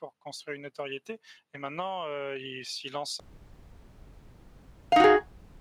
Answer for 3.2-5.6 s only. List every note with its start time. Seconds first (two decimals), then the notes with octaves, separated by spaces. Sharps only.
4.92 F5
4.96 D#4
5.00 F#4
5.04 G#4